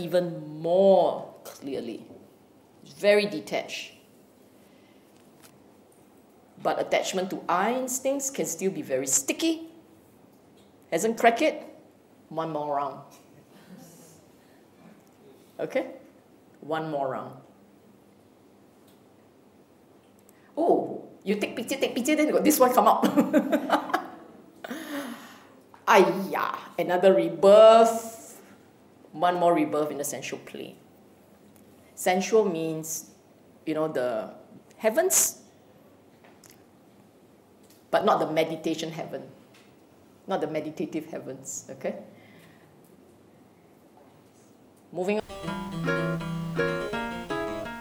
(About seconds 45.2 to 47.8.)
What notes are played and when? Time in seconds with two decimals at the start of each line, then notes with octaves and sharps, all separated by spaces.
45.29 G3
45.43 E3
45.47 F3 G3
45.72 E3
45.84 C4 F4 A#4 C#5
45.96 E3
46.20 E3 G3
46.56 C4 F4 A#4 C#5
46.67 A#3
46.80 G#3
46.93 G3 A#3
47.11 F3
47.29 C#3 E4 G#4
47.47 G#2
47.65 A#3